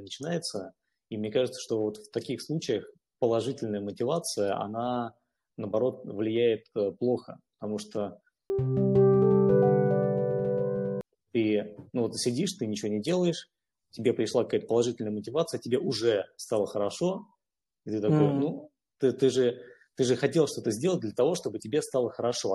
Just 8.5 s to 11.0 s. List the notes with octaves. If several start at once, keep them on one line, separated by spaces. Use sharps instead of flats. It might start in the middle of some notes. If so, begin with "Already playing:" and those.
Already playing: G4
C3
G3
C3 G4
G3
A4
G3
D3 B4
F#5
D3
D3 D5
D3 B4
G3 B4
G4
G3
B4
D3 C5
G3
B4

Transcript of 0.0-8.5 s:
начинается. И мне кажется, что вот в таких случаях положительная мотивация, она, наоборот, влияет э, плохо, потому что